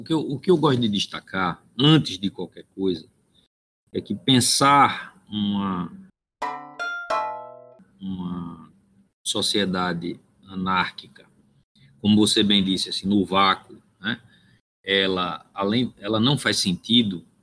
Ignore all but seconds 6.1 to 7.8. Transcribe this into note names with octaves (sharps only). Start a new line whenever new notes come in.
D3 C4 B5
F5
B2 F4 E5